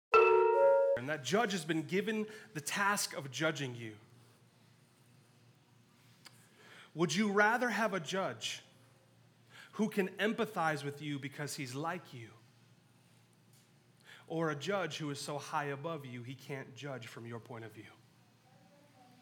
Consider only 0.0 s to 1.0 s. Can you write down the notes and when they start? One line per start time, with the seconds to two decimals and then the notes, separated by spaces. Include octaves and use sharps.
0.14 F#4 A4 A#4
0.55 C#5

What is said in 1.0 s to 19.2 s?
and that judge has been given the task of judging you. Would you rather have a judge who can empathize with you because he's like you? Or a judge who is so high above you he can't judge from your point of view?